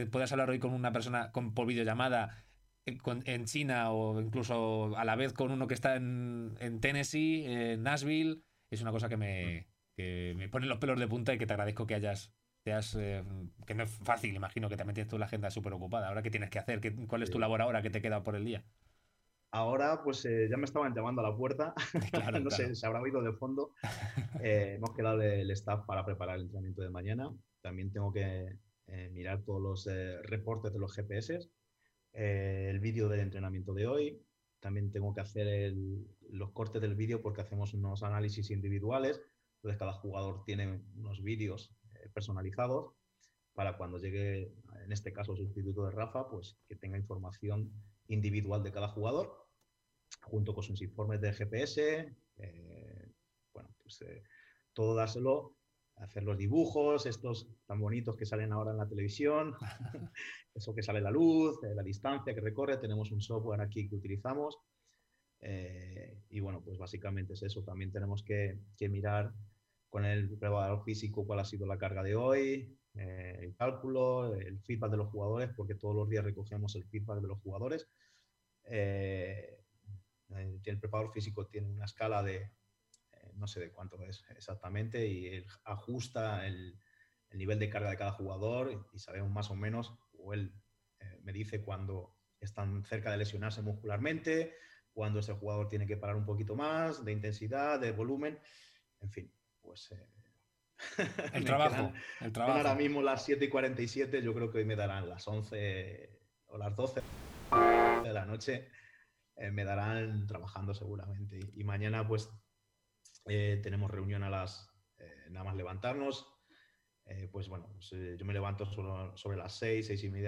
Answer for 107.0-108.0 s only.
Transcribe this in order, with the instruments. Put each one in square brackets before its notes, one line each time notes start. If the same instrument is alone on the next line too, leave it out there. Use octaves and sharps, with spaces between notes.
[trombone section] F#2 A#2 [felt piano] F4 D6 [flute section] G4 G#4 F5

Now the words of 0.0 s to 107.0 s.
puedas hablar hoy con una persona con, por videollamada en, con- en China o incluso a la vez con uno que está en, en Tennessee, en Nashville, es una cosa que me, que me pone los pelos de punta y que te agradezco que hayas... eh, que no es fácil, imagino que también tienes tú la agenda súper ocupada. Ahora, ¿qué tienes que hacer? ¿Qué- ¿Cuál es tu labor ahora que te queda por el día? Ahora, pues eh, ya me estaban llamando a la puerta. Claro, no claro. sé, se habrá oído de fondo. Eh, hemos quedado el staff para preparar el entrenamiento de mañana. También tengo que eh, mirar todos los reportes de los GPS, el vídeo del entrenamiento de hoy. También tengo que hacer el- los cortes del vídeo porque hacemos unos análisis individuales. Entonces, cada jugador tiene unos vídeos personalizados para cuando llegue, en este caso, el sustituto de Rafa, pues que tenga información individual de cada jugador, junto con sus informes de GPS, eh, bueno, pues eh, todo dárselo, hacer los dibujos, estos tan bonitos que salen ahora en la televisión, eso que sale la luz, eh, la distancia que recorre, tenemos un software aquí que utilizamos. eh, y bueno, pues básicamente es eso. También tenemos que, que mirar con el preparador físico cuál ha sido la carga de hoy, eh, el cálculo, el feedback de los jugadores, porque todos los días recogemos el feedback de los jugadores. Eh, eh, el preparador físico tiene una escala de, eh, no sé de cuánto es exactamente, y él ajusta el, el nivel de carga de cada jugador y sabemos más o menos, o él eh, me dice cuando están cerca de lesionarse muscularmente, cuando ese jugador tiene que parar un poquito más, de intensidad, de volumen, en fin, pues... eh, El trabajo, quedan- el trabajo. ahora mismo las 7 y 47, yo creo que hoy me darán las 11 o las 12